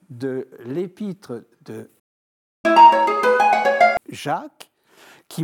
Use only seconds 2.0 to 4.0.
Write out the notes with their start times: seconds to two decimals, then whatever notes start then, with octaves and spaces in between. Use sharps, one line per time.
2.65 E4
2.76 A#5
2.92 C#5
3.07 G#4
3.23 B4
3.40 G#5
3.53 F#5
3.65 C#5
3.81 F5